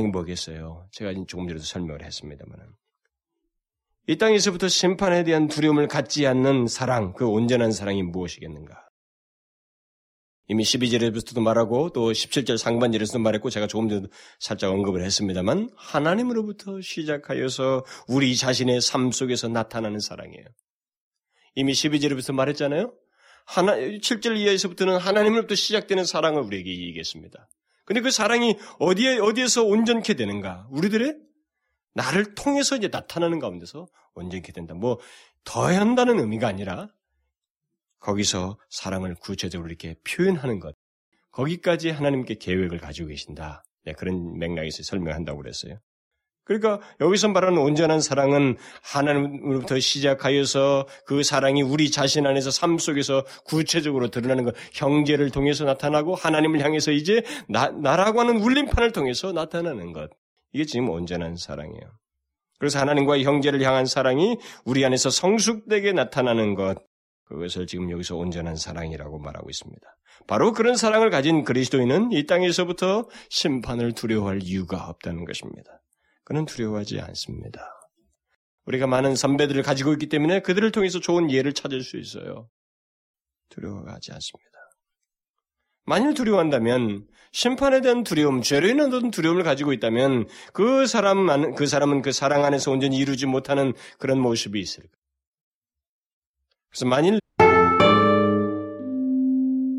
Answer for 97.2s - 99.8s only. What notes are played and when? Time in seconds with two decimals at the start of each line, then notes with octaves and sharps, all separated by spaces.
97.40 F2 A4
97.80 G#2 D5
98.80 C4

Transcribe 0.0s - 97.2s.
게 뭐겠어요? 제가 조금 전에도 설명을 했습니다만 이 땅에서부터 심판에 대한 두려움을 갖지 않는 사랑, 그 온전한 사랑이 무엇이겠는가? 이미 12절에서도 말하고 또 17절 상반절에서도 말했고 제가 조금 전에 살짝 언급을 했습니다만 하나님으로부터 시작하여서 우리 자신의 삶 속에서 나타나는 사랑이에요. 이미 12절에부터 말했잖아요. 하나, 7절 이하에서부터는 하나님으로부터 시작되는 사랑을 우리에게 얘기했습니다. 근데 그 사랑이 어디에, 어디에서 온전케 되는가? 우리들의 나를 통해서 이제 나타나는 가운데서 온전케 된다. 뭐, 더 한다는 의미가 아니라, 거기서 사랑을 구체적으로 이렇게 표현하는 것. 거기까지 하나님께 계획을 가지고 계신다. 네, 그런 맥락에서 설명한다고 그랬어요. 그러니까 여기서 말하는 온전한 사랑은 하나님으로부터 시작하여서 그 사랑이 우리 자신 안에서 삶 속에서 구체적으로 드러나는 것, 형제를 통해서 나타나고 하나님을 향해서 이제 나, 나라고 하는 울림판을 통해서 나타나는 것. 이게 지금 온전한 사랑이에요. 그래서 하나님과 형제를 향한 사랑이 우리 안에서 성숙되게 나타나는 것, 그것을 지금 여기서 온전한 사랑이라고 말하고 있습니다. 바로 그런 사랑을 가진 그리스도인은 이 땅에서부터 심판을 두려워할 이유가 없다는 것입니다. 그는 두려워하지 않습니다. 우리가 많은 선배들을 가지고 있기 때문에 그들을 통해서 좋은 예를 찾을 수 있어요. 두려워하지 않습니다. 만일 두려워한다면 심판에 대한 두려움, 죄로 인한 어떤 두려움을 가지고 있다면 그 사람 그 사람은 그 사랑 안에서 온전히 이루지 못하는 그런 모습이 있을 거예요. 그래서 만일